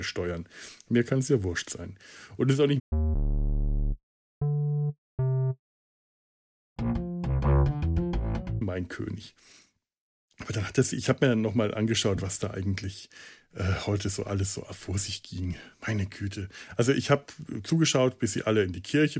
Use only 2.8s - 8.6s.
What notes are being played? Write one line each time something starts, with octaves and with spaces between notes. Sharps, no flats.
D#2
D1
D3
C3
A#1
F3
C2
C#2
D3
E2
F3
A1
F#3
A1